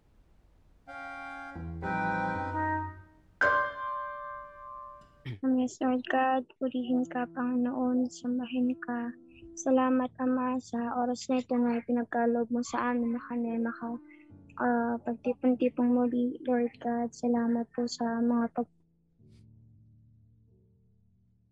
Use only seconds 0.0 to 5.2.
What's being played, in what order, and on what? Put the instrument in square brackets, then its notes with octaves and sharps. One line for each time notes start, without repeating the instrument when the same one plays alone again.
[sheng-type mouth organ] C#4 F5 G5
[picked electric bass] E2
[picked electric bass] A1 F3 G3 [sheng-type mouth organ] C4 D#4 B4 [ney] G5
[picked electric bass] F#2
[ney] D#4
[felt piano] D5 C6 G6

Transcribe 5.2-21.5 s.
Yes, Lord God, purihin ka, Panginoon, samahin ka. Salamat, Ama, sa oras na ito na pinagkalob mo sa amin na kanya maka uh, pagtipon-tipong muli, Lord God. Salamat po sa mga pag